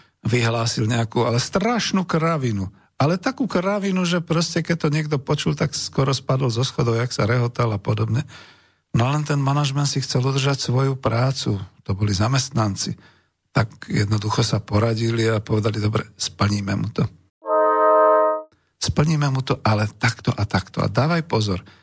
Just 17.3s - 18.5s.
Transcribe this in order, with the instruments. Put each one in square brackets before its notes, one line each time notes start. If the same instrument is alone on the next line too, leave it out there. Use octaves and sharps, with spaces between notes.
[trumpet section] D#4 A4 C5 D#5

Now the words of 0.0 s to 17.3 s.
vyhlásil nejakú, ale strašnú kravinu. Ale takú kravinu, že proste keď to niekto počul, tak skoro spadol zo schodov, jak sa rehotal a podobne. No len ten manažment si chcel udržať svoju prácu. To boli zamestnanci. Tak jednoducho sa poradili a povedali, dobre, splníme mu to.